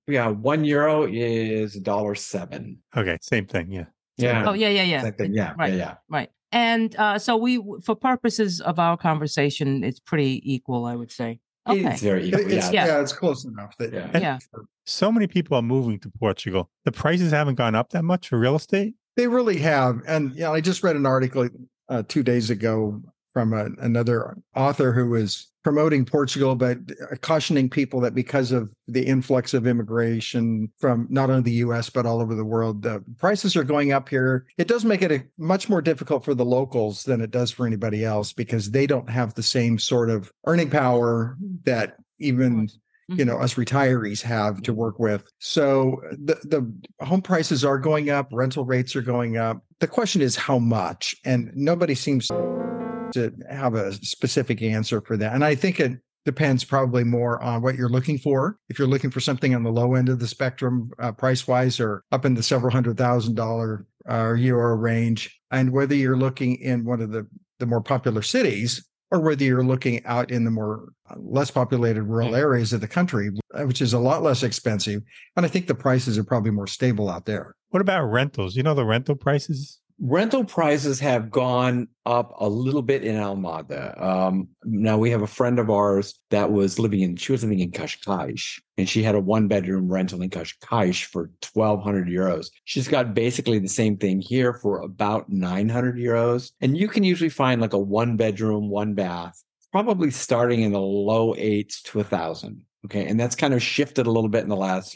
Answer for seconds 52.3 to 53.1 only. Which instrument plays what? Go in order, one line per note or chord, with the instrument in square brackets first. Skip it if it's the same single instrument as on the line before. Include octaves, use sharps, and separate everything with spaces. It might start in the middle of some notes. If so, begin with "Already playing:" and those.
Already playing: [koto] A#2 F3 G#3
[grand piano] B3
A3
A#3
A3